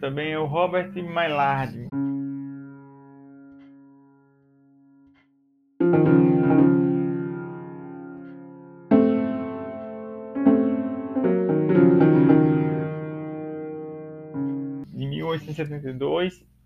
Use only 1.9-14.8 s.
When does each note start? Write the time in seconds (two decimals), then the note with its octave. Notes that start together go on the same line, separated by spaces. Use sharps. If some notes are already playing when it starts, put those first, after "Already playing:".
1.92 C#3
5.80 F3
5.93 D#3
6.05 C#3 F3
6.43 C#3
6.50 D#3
6.58 C#3 F3
8.91 A3 C4
10.35 C#4
10.46 A3 C4
11.15 C4
11.23 F#3 A#3
11.49 D#3
11.69 F#3
11.75 C#3 F3
12.00 D#3
12.15 C#3
12.29 D#3
14.34 C#3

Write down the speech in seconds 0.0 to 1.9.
também é o Robert Maillard,